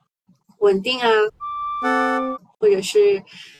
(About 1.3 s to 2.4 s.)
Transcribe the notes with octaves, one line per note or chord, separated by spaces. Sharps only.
D6
C4 A4 F#5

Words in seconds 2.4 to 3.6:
或者是